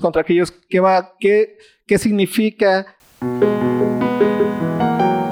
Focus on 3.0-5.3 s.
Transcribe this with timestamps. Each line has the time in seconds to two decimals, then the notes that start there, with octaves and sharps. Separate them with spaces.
3.22 B2
3.42 G#3
3.61 B2
3.81 G#3
4.01 B3
4.21 G#3
4.40 G#3
4.60 E3
4.80 A#3 F#5
4.99 F#3 G5